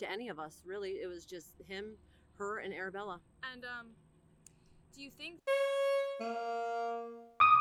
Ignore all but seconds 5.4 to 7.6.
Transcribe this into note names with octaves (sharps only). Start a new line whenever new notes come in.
C#5
A#3
D6 D#6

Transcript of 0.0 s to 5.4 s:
to any of us. Really, it was just him, her, and Arabella. And um, do you think